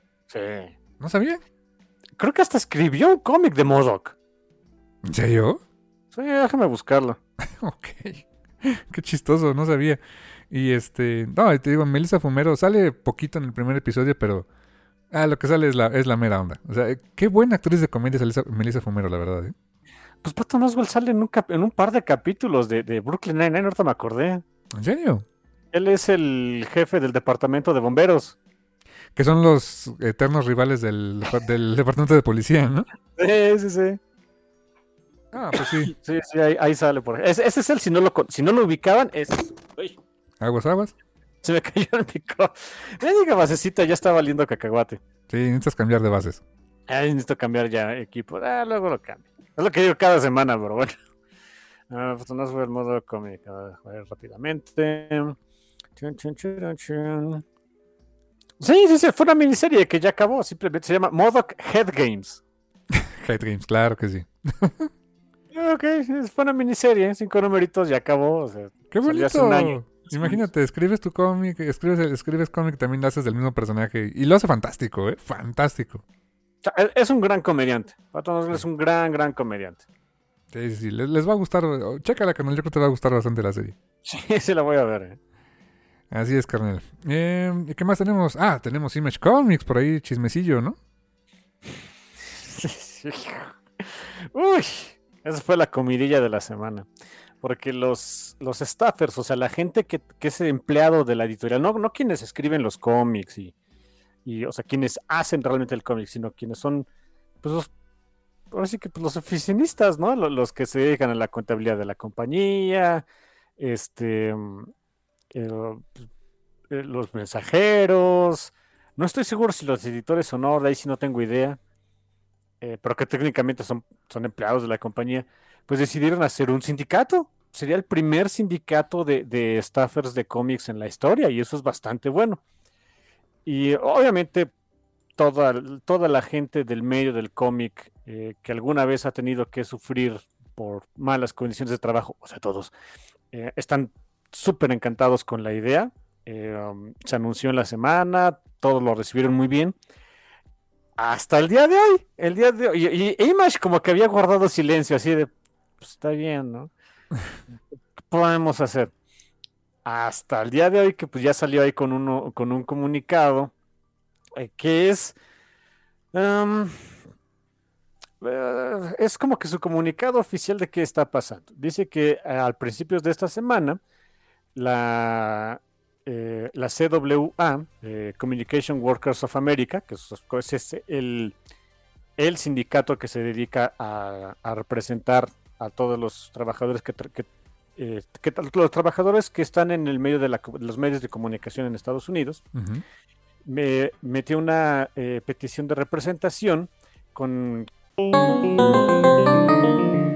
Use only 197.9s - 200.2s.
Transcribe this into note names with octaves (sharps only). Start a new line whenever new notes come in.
G3
D3 C#4 C#5
B3
F#3
A#2 B3 B4
G#3 C4 C5
F3 C4 C5
C3 C4 C5
G3
D4 D5
E3
D3 D#4 D#5
A#3
F3
D3